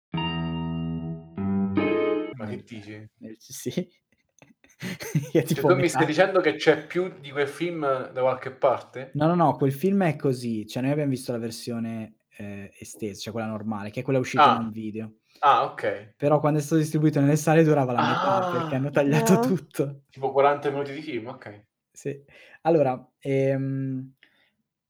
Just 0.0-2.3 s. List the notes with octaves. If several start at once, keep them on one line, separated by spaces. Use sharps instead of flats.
E2 A#5
G2
D#4 F4 G#4 A4 C#5 D#5